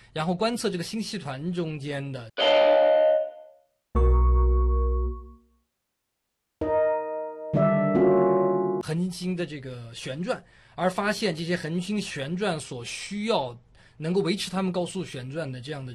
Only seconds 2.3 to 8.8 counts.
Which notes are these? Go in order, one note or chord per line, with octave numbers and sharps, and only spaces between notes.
B4 C#5 D#5 F5 G#5 A5
B1 A#3 F#4 A#4 C#6
D#4 A#4 D#5
D3 D#3 G3 D4 D5 E5
A#3 C#4 F4 F#4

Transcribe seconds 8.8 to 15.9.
恒星的。这个旋转，而发现这些恒星旋转所需要能够维持它们高速旋转的。这样的。